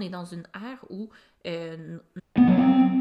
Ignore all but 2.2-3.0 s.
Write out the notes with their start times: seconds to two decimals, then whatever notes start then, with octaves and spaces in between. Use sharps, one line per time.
2.38 B3
2.48 F#3
2.58 C4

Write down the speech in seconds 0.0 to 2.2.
est dans une ère où euh,